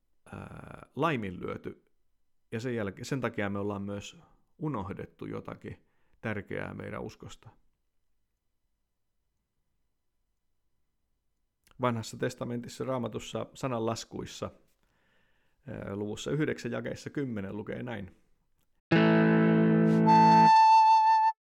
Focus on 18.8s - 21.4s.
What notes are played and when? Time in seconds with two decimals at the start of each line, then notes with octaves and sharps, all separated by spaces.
18.92 E3 A3
20.07 A5